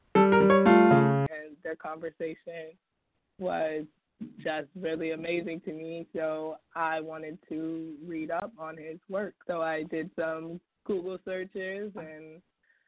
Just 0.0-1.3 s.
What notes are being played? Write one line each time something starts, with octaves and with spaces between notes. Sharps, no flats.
G3 A4
A#4
G3
C#5
A3 F4
C#3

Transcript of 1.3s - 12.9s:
and their conversation was just really amazing to me. So I wanted to read up on his work. So I did some Google searches, and